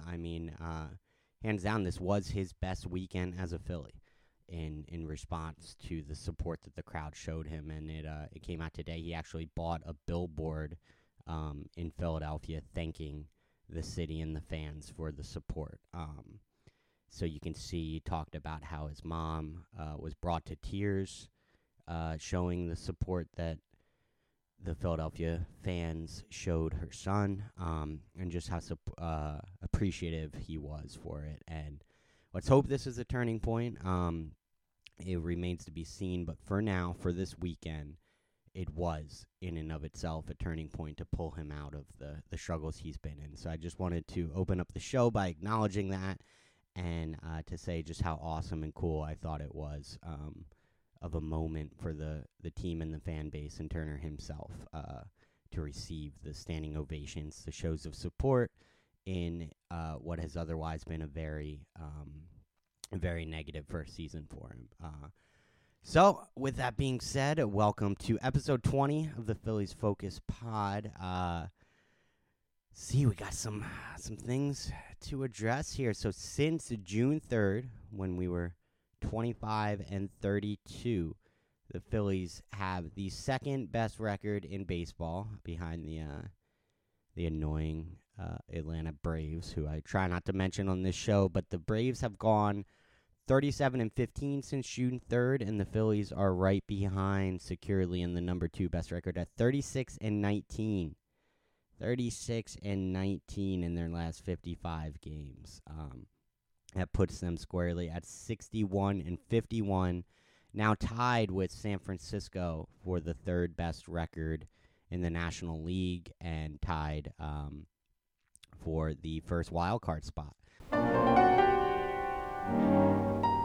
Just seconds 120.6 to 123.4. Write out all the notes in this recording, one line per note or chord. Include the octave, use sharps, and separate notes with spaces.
B1 A#2 F#3 A#3 C#4 D4 D5
C5
G5
F#4 F#5
G4 G5
G2 D#3 G3 A#3 C#4
A#5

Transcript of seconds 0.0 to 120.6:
I mean, uh, hands down, this was his best weekend as a Philly in in response to the support that the crowd showed him. And it uh, it came out today. He actually bought a billboard um, in Philadelphia thanking the city and the fans for the support. Um, so you can see he talked about how his mom uh, was brought to tears, uh, showing the support that the Philadelphia fans showed her son, um, and just how uh, appreciative he was for it. And let's hope this is a turning point. Um, it remains to be seen, but for now, for this weekend, it was in and of itself a turning point to pull him out of the the struggles he's been in. So I just wanted to open up the show by acknowledging that and uh, to say just how awesome and cool I thought it was um, of a moment for the the team and the fan base and Turner himself uh, to receive the standing ovations, the shows of support in uh, what has otherwise been a very um, very negative first season for him. Uh, so, with that being said, welcome to episode 20 of the Phillies Focus Pod. See, we got some some things to address here. So, since June 3rd, when we were 25 and 32, the Phillies have the second best record in baseball behind the uh, the annoying uh, Atlanta Braves, who I try not to mention on this show, but the Braves have gone 37 and 15 since June 3rd, and the Phillies are right behind securely in the number two best record at 36 and 19. 36 and 19 in their last 55 games. Um, that puts them squarely at 61 and 51, now tied with San Francisco for the third best record in the National League and tied um, for the first wild card spot,